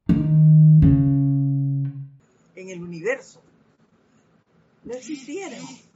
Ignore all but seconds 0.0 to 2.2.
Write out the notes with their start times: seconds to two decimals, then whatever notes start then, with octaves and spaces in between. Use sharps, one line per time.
0.09 D#3
0.82 C#3